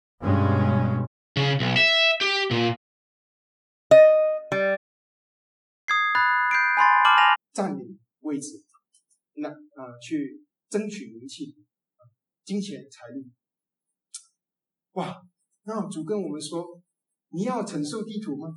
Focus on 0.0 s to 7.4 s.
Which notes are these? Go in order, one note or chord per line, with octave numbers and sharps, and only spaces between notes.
G2 B2 G#3 C#4
C#3
B1
E5
G4
A#2
D#5
G3
D#6 G#6 C7
B5 D#6 F#6 A6
G6 C7 D7
G#5 B5 C6 A6
A5 D6 F6 F#7
G#5 A5 D6 A#6 F7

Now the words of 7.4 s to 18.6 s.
占领位置，那啊去争取名气、金钱、财力。哇，那主跟我们说，你要承受地图吗？